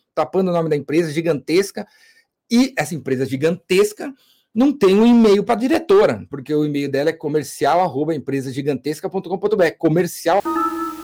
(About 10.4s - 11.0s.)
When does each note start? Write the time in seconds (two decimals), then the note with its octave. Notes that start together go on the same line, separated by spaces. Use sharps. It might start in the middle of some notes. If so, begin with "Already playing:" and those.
10.45 E4 D#6
10.56 D#4 E6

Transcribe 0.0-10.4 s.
tapando o nome da empresa, gigantesca. E essa empresa gigantesca não tem um e-mail para diretora, porque o e-mail dela é comercial arroba empresagigantesca.com.br, comercial